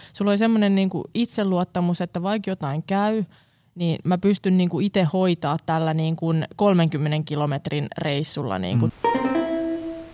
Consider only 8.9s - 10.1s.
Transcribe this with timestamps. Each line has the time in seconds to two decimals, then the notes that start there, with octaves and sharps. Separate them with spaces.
9.04 A#4
9.15 C4
9.25 C4
9.35 E4